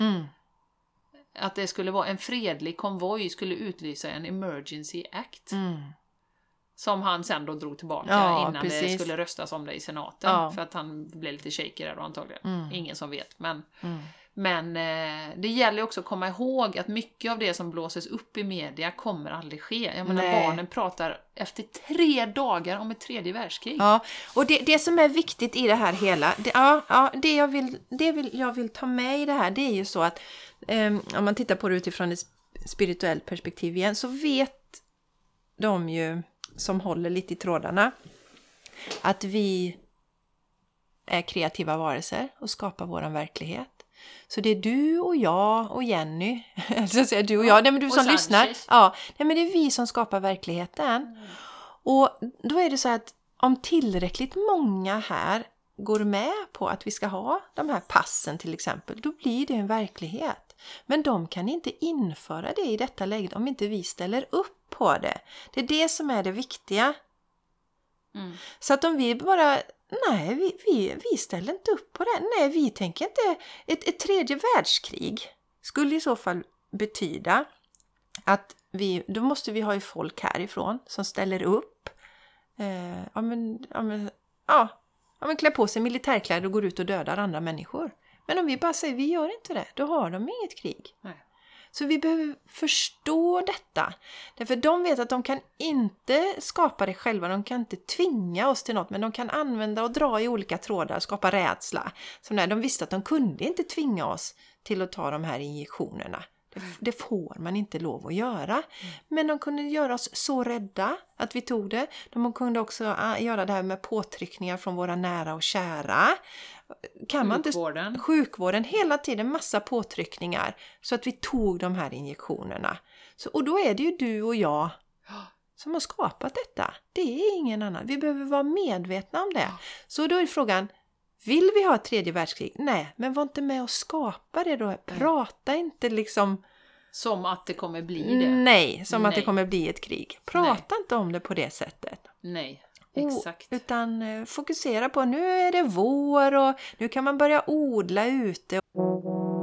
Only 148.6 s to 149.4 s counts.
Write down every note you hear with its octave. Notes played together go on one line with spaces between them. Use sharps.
E3 F#3
E3 F#3